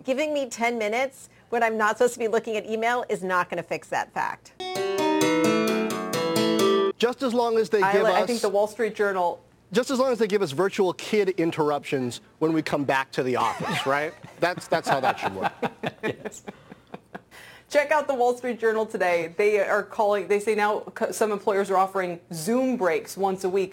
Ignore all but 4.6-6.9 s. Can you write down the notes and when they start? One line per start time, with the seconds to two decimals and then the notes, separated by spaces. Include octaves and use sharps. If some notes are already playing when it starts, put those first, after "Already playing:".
Already playing: F#4
4.75 G3
4.98 D#4
5.21 E3
5.44 A3
5.68 F#2
5.90 F#2
6.13 E3
6.36 A3
6.59 G3